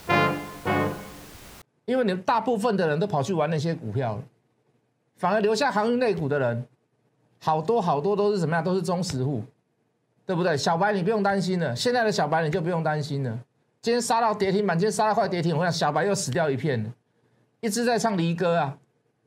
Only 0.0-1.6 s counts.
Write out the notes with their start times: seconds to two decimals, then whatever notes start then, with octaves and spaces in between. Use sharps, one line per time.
0.09 G2 D3 F3 G#3 F4
0.66 G2 D3 F3 G#3 F#4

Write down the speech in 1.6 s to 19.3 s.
因为你们大部分的人都跑去玩那些股票了，反而留下航运类股的人，好多好多都是什么样？都是中实户，对不对？小白你不用担心了，现在的小白你就不用担心了。今天杀到跌停板，今天杀到快跌停，我想小白又死掉一片了，一直在唱离歌啊，